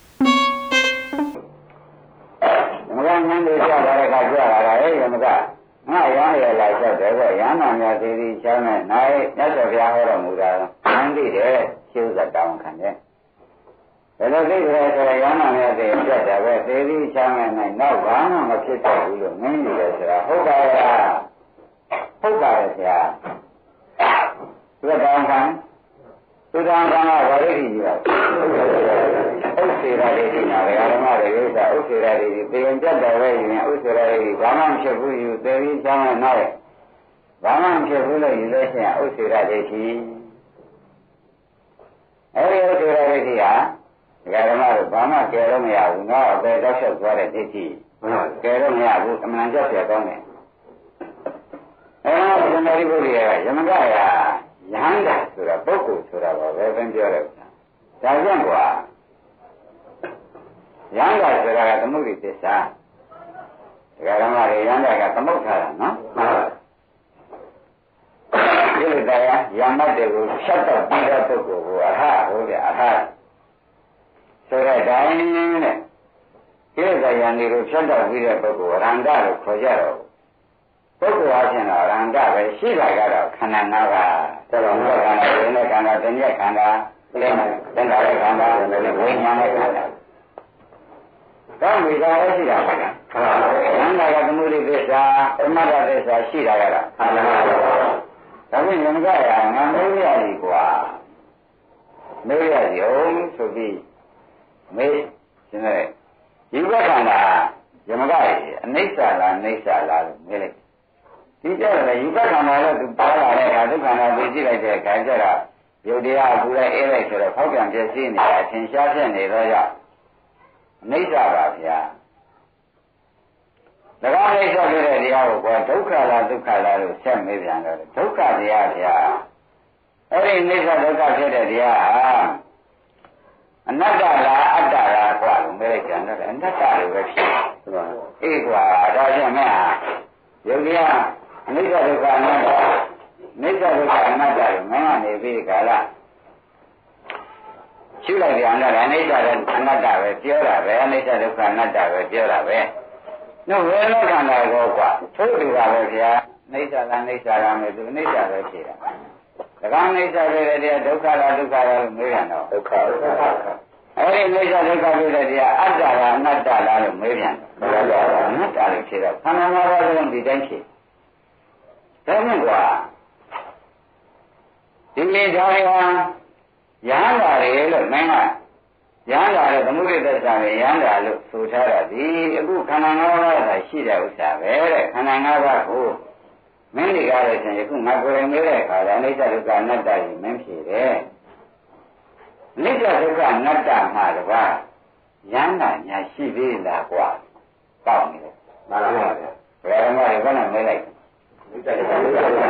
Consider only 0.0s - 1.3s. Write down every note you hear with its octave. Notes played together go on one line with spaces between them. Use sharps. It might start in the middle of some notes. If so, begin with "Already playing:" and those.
C4
B3 C#5
C4 C5
C#4
D4